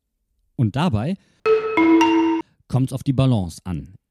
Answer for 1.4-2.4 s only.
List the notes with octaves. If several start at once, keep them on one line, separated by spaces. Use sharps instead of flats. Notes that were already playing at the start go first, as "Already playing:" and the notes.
A4
E4
A#5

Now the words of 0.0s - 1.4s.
Und dabei